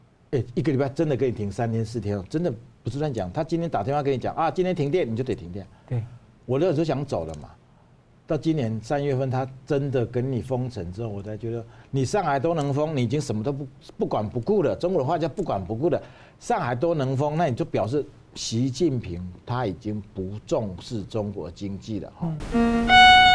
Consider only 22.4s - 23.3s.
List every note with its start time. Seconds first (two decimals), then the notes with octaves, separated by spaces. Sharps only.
22.53 A#3
22.90 F#5